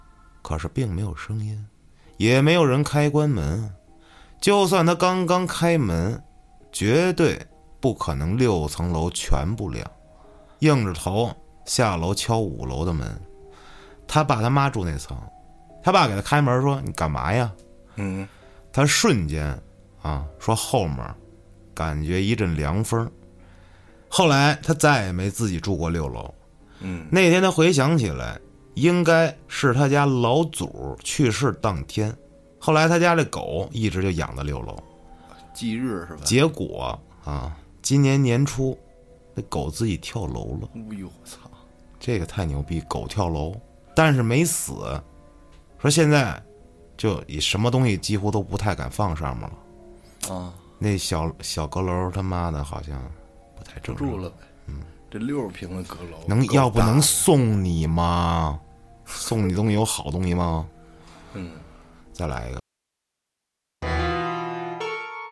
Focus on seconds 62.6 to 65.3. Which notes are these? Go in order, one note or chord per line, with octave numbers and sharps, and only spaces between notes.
D#2 B2 E3
F4
A4 A#4 C#6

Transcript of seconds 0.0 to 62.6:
可是并没有声音，也没有人开关门。就算他刚刚开门，绝对不可能六层楼全部亮。硬着头下楼敲五楼的门，他爸他妈住那层，他爸给他开门说：“你干嘛呀嗯，？”他瞬间啊说后面感觉一阵凉风。后来他再也没自己住过六楼。嗯，那天他回想起来，应该是他家老祖去世当天。后来他家这狗一直就养在六楼，忌日是吧？结果啊，今年年初，那狗自己跳楼了。哎呦我操！这个太牛逼，狗跳楼，但是没死。说现在就以什么东西几乎都不太敢放上面了。啊，那小小阁楼他妈的好像不太不正常住了呗。嗯，这六十平的阁楼，能要不能送你吗？送你东西有好东西吗？嗯。再来一个。